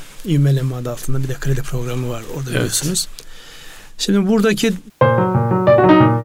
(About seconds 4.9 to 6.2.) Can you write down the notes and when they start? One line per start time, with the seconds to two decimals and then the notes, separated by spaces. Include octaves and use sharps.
5.01 A#2 C5
5.18 F#3
5.34 A#2
5.51 F#3
5.67 A#2 D5
5.78 F#4
5.84 F#3
5.89 D#4
6.00 A#2